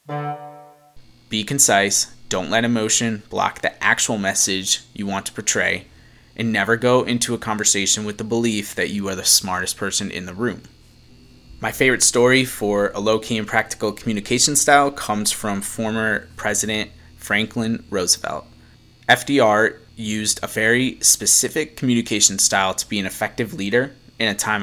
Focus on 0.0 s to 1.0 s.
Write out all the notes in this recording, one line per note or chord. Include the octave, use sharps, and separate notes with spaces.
D3 B4 D5 F#5 A#5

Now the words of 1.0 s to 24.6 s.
Be concise, don't let emotion block the actual message you want to portray, and never go into a conversation with the belief that you are the smartest person in the room. My favorite story for a low key and practical communication style comes from former President Franklin Roosevelt. FDR used a very specific communication style to be an effective leader in a time